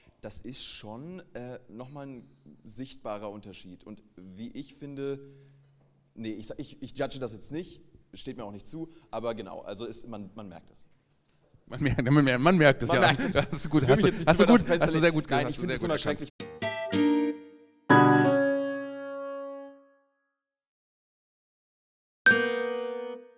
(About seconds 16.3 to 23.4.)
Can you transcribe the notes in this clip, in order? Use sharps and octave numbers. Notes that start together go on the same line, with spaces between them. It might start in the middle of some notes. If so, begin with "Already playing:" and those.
D#2
G4 E5 A5
A#3 D4 D#4 A#4
B2 D3 G3 B5 G#6
C#4
A#3 B3 G6